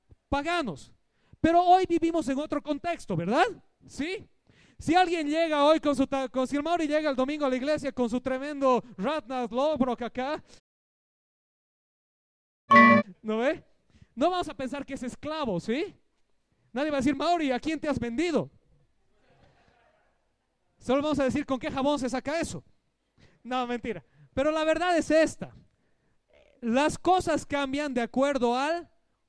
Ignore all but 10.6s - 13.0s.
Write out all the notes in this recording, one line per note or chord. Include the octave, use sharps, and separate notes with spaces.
A#2 G#3 D5 C#6 B6